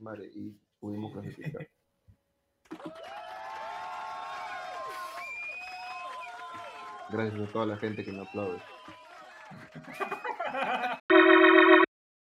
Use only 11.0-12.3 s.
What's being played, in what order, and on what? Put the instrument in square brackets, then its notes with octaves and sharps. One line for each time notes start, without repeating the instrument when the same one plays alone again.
[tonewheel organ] E4 F#4 D#5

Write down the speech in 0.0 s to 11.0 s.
madre, y pudimos clasificar. Gracias a toda la gente que me aplaude.